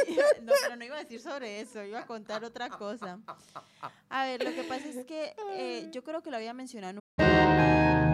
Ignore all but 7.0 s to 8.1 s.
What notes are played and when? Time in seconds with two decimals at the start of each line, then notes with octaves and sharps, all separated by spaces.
7.19 D#2 E3 G#3 D#4 F#4 C5 F#5 A#5
7.58 C3 C5 G#5 A5